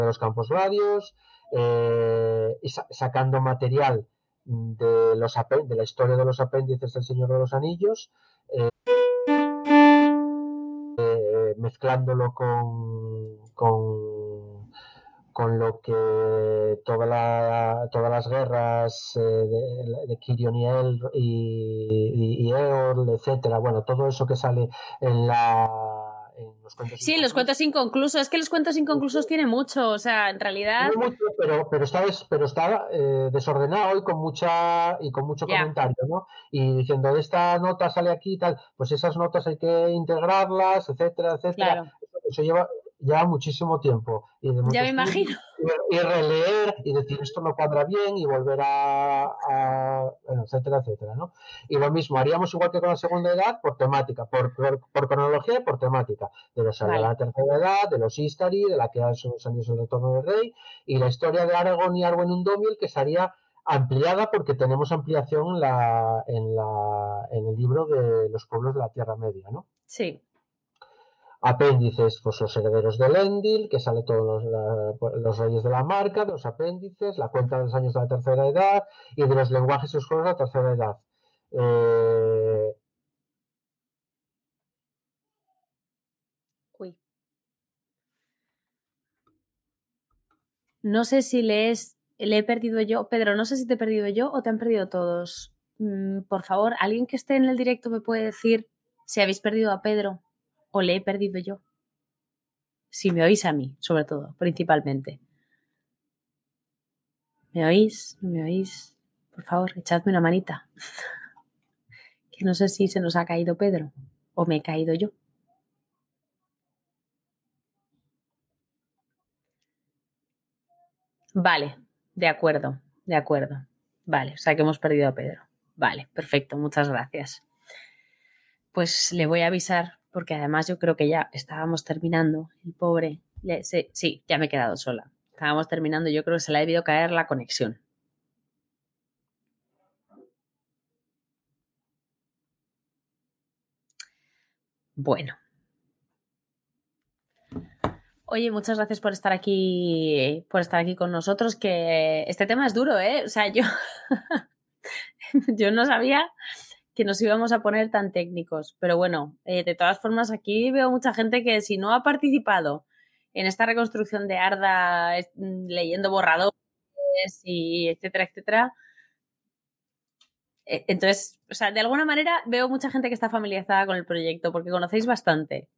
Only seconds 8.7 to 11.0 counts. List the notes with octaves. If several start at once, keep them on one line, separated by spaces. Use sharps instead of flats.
B4
D4
D4